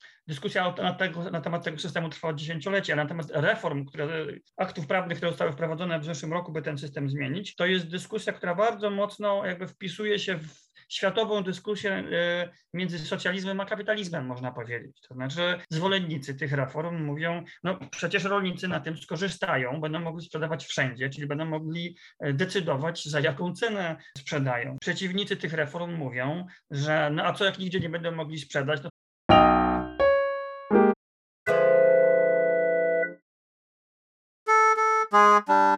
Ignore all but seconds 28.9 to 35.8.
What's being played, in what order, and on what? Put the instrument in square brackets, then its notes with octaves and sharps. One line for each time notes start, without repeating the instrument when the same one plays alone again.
[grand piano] B1 D#5 G5 D#6 F7
C#5
G#3 A#3 G4
[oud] D3 F3 G#3 [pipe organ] B4 E5
[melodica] A4
A4
G#3 G#4
G3 D4